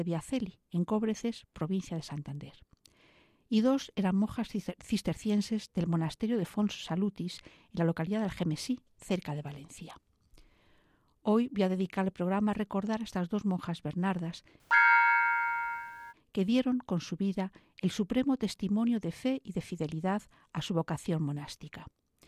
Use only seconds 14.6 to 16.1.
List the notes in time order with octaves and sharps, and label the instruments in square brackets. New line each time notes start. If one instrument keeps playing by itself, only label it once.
[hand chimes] A#5 F6 G6 G#6 C7 C#7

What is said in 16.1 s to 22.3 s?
que dieron con su vida el supremo testimonio de fe y de fidelidad a su vocación monástica.